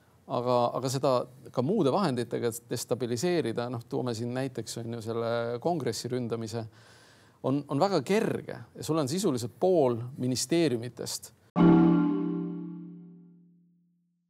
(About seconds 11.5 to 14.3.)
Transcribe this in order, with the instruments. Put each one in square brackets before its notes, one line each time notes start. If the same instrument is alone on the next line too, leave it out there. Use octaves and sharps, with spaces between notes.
[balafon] F3 G#3 B3 D4 E4 G4